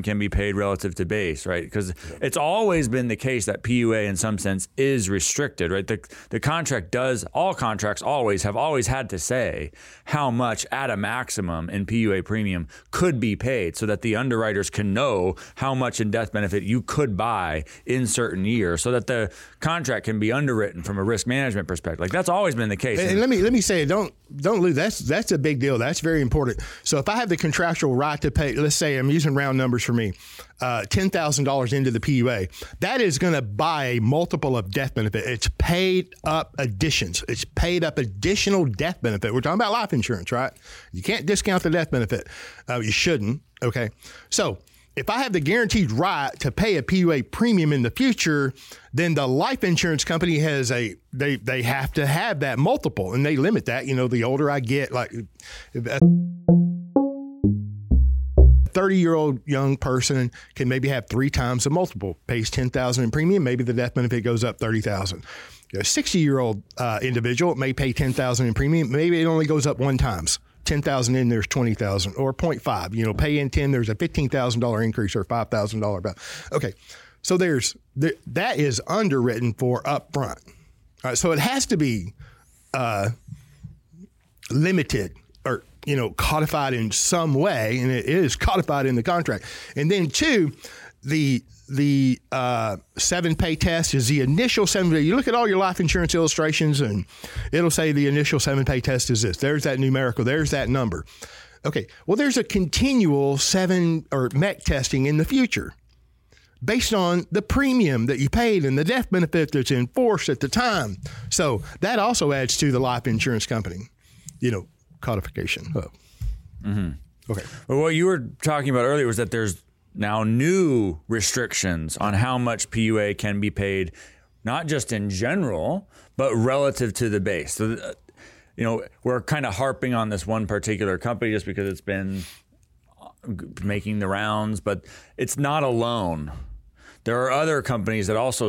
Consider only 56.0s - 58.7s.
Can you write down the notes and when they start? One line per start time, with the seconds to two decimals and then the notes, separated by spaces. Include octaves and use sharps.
56.02 F3
56.48 F3
56.96 C#4
57.44 G#2
57.91 C2
58.38 C2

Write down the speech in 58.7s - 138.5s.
30 year old young person can maybe have three times the multiple, pays 10,000 in premium, maybe the death benefit goes up 30,000. A 60 year old uh, individual may pay 10,000 in premium, maybe it only goes up one times. 10,000 in there's 20,000 or 0.5 you know pay in 10 there's a $15,000 increase or $5,000 about okay so there's there, that is underwritten for upfront all right so it has to be uh, limited or you know codified in some way and it is codified in the contract and then two the the uh, seven pay test is the initial seven pay. You look at all your life insurance illustrations, and it'll say the initial seven pay test is this. There's that numerical. There's that number. Okay. Well, there's a continual seven or MEC testing in the future based on the premium that you paid and the death benefit that's in force at the time. So that also adds to the life insurance company, you know, codification. Oh. Okay. Well, what you were talking about earlier was that there's now new restrictions on how much PUA can be paid, not just in general, but relative to the base. So, uh, you know, we're kind of harping on this one particular company just because it's been uh, making the rounds, but it's not alone. There are other companies that also